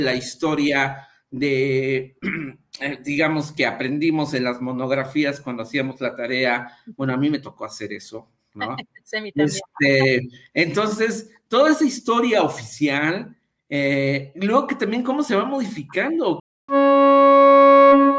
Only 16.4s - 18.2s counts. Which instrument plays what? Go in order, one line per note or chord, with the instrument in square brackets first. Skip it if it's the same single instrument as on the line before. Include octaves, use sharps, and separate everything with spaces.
[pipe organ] C#4 C#5